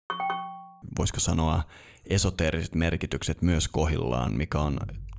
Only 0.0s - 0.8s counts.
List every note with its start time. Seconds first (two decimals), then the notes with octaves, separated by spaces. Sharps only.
0.10 C#6
0.20 G5
0.30 C#6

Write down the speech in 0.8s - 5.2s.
voisiko sanoa, esoteeriset merkitykset myös kohillaan, mikä on